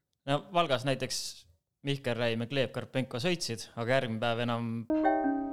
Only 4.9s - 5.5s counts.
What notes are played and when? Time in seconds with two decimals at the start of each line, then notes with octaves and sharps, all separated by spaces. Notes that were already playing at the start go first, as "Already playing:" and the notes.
Already playing: D#4
5.03 G4 C#5 E5 G5
5.24 C#4